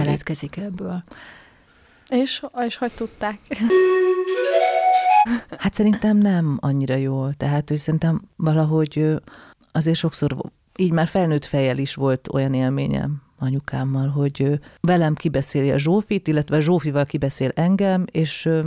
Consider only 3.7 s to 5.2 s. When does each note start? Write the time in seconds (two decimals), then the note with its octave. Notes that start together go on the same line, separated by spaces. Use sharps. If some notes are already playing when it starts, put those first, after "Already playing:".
Already playing: F#4
4.27 F#4
4.36 B4
4.44 C#5
4.52 E5
4.60 F#5
4.93 F#5
5.09 G#5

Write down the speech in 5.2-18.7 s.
Hát szerintem nem annyira jól. Tehát, hogy szerintem valahogy azért sokszor így már felnőtt fejjel is volt olyan élményem anyukámmal, hogy velem kibeszéli a Zsófit, illetve Zsófival kibeszél engem, és